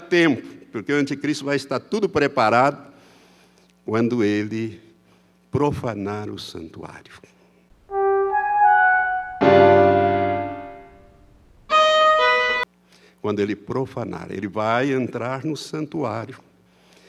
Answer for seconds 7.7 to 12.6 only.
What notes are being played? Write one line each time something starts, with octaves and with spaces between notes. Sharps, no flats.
G4
G#5
F#5
G2 C#3 G3 D4 F4
D#5
B4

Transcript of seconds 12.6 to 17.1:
quando ele profanar. Ele vai entrar no santuário.